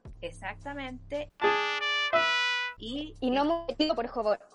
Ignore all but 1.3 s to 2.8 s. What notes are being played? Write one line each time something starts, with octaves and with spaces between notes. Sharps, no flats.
D4 G#4 A5
D5
B4 E5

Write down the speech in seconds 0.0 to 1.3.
Exactamente.